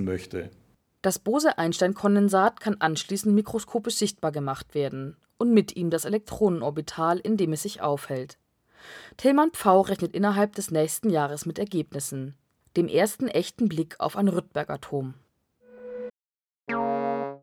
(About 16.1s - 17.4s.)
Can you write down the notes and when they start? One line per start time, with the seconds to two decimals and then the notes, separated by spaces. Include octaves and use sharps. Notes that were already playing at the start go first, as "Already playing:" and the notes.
16.69 C#3 A#3